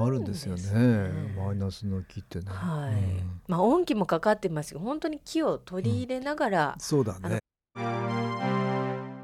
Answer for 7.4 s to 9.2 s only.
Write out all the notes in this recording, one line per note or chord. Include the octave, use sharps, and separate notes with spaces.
A#2 G3 A#3 D6
C6
C3 G3 C4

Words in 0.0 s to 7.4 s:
あるんですよね。マイナスの木ってね、はい、うん。まあ音気もかかってますけど本当に気を取り入れながら、そうだね。